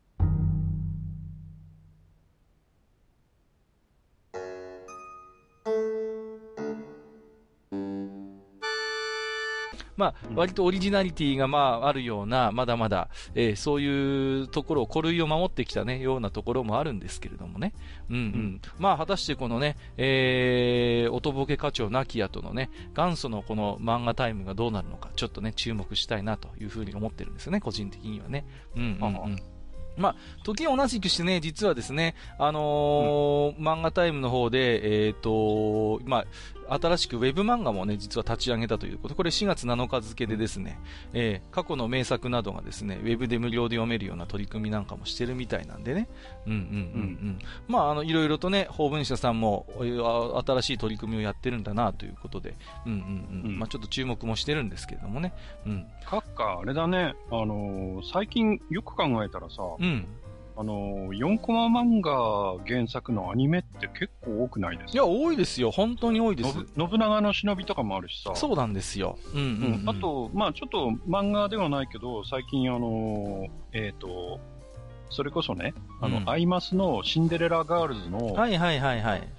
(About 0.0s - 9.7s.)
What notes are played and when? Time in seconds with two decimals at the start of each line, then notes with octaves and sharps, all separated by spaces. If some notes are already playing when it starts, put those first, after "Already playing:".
0.20 F1 F#2 B2 D#3
4.34 F#2
4.88 D#6
5.66 A3
6.57 D2
7.72 G2
8.62 A4 D6 F#6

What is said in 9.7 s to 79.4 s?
まあ割とオリジナリティがまああるような、まだまだ、えー、そういうところを、古類を守ってきたね、ようなところもあるんですけれどもね。うんうん。うん、まあ果たしてこのね、えー、音ボケ課長ナキアとのね、元祖のこの漫画タイムがどうなるのか、ちょっとね、注目したいなというふうに思ってるんですよね、個人的にはね。うんうんうん。まあ、時同じくしてね、実はですね、あのーうん、漫画タイムの方で、えっ、ー、と、まあ、新しくウェブ漫画もね、実は立ち上げたということ。これ4月7日付でですね、えー、過去の名作などがですね、ウェブで無料で読めるような取り組みなんかもしてるみたいなんでね。うんうんうんうん。まあ、あの、いろいろとね、法文社さんも、新しい取り組みをやってるんだなということで、うんうんうん。うん、まあ、ちょっと注目もしてるんですけれどもね。うん。閣下、あれだね、あのー、最近よく考えたらさ、うん。あの、4コマ漫画原作のアニメって結構多くないですか？いや、多いですよ。本当に多いです。信長の忍びとかもあるしさ。そうなんですよ。うんうん、うん、あと、まあちょっと漫画ではないけど、最近あの、えっ、ー、と、それこそね、あの、うん、アイマスのシンデレラガールズの、はいはいはいはい。